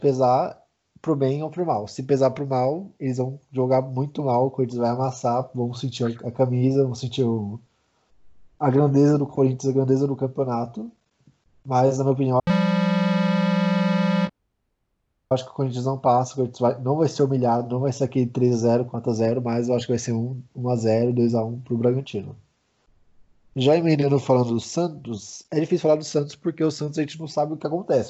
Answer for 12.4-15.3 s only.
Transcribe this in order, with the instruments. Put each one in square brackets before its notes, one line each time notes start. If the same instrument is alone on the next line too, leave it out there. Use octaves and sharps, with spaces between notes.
[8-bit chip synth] F3 G3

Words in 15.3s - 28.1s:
acho que o Corinthians não passa, o Corinthians vai, não vai ser humilhado, não vai ser aquele 3x0, 4x0, mas eu acho que vai ser 1x0, 2x1 pro Bragantino. Já emendando falando do Santos, é difícil falar do Santos porque o Santos a gente não sabe o que acontece,